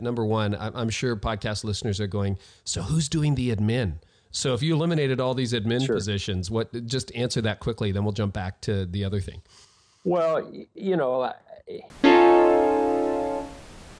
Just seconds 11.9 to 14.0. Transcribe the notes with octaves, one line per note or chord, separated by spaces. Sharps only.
C#4 D#4 F4 A4